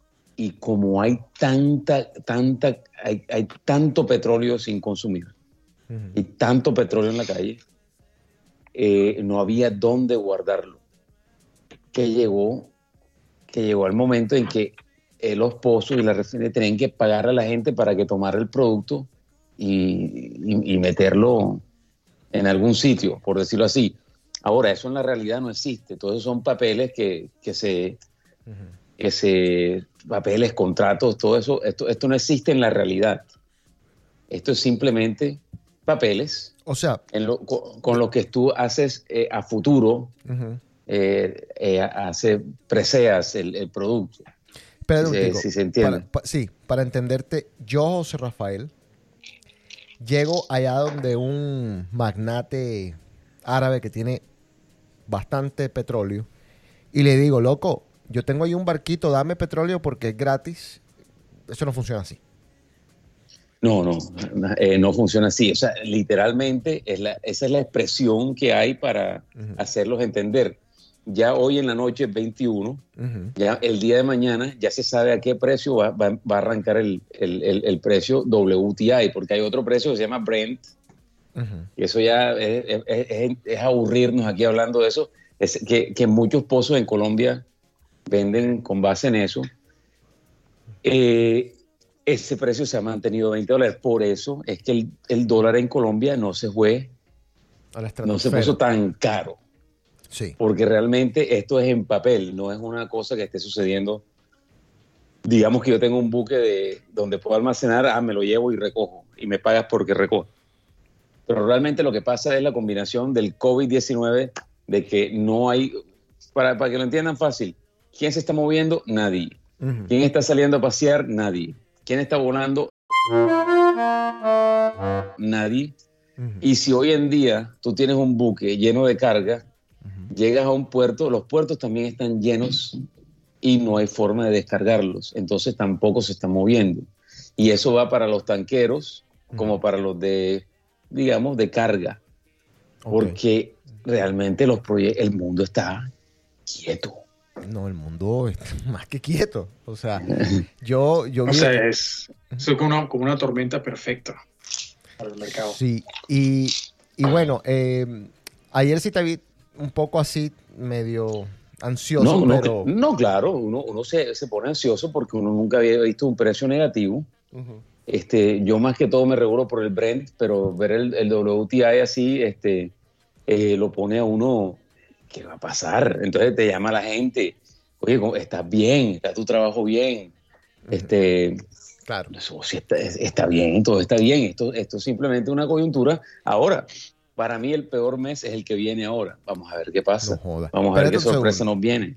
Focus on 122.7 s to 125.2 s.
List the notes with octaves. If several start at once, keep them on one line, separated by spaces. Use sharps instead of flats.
C6
A#2
E4
F4
A#3
A3
G2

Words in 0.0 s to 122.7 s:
y como hay tanta, tanta, hay, hay tanto petróleo sin consumir ujú. y tanto petróleo en la calle, eh, no había dónde guardarlo. Que llegó, que llegó el momento en que eh, los pozos y las refinerías tenían que pagar a la gente para que tomara el producto y, y- y meterlo en algún sitio, por decirlo así. Ahora, eso en la realidad no existe. Todos esos son papeles que, que se, que se, papeles, contratos, todo eso, esto, esto no existe en la realidad. Esto es simplemente papeles O sea, en lo- con, con lo que tú haces eh, a futuro, eh, eh, hace, preseas el, el producto. Sí, se entiende. Para- pa- sí, para entenderte, yo, José Rafael, llego allá donde un magnate árabe que tiene bastante petróleo y le digo, loco, yo tengo ahí un barquito, dame petróleo porque es gratis. Eso no funciona así. No, no, eh, no funciona así. O sea, literalmente es la, esa es la expresión que hay para hacerlos entender. Ya hoy en la noche, 21, Ujú. ya el día de mañana ya se sabe a qué precio va, va- va a arrancar el, el- el- el precio WTI, porque hay otro precio que se llama Brent, y eso ya es, es- es- es aburrirnos aquí hablando de eso, es que, que muchos pozos en Colombia venden con base en eso. Eh, ese precio se ha mantenido 20 dólares, por eso es que el, el dólar en Colombia no se fue, no se puso tan caro Sí. porque realmente esto es en papel, no es una cosa que esté sucediendo. Digamos que yo tengo un buque de donde puedo almacenar, ah, me lo llevo y recojo, y me pagas porque recojo. Pero realmente lo que pasa es la combinación del COVID-19, de que no hay, para, para que lo entiendan fácil, ¿quién se está moviendo? Nadie. ¿Quién está saliendo a pasear? Nadie. ¿Quién está volando?